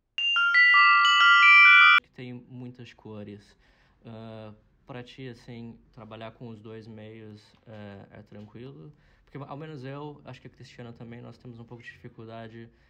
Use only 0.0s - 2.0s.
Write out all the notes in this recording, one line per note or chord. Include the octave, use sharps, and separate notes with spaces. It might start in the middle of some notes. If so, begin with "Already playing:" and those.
F7
F6
B6
D6
F#7
F6
D7
F#6
D#6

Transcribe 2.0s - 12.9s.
que tem muitas cores. Uh, para ti assim trabalhar com os dois meios é, é, tranquilo? Porque ao menos eu acho que a Cristiana também nós temos um pouco de dificuldade